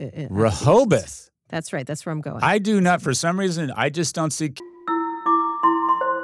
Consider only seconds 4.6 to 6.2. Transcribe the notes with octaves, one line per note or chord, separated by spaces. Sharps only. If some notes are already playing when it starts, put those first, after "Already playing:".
Already playing: F4
E4 E6
E4 D6
E4 C6
C6
C5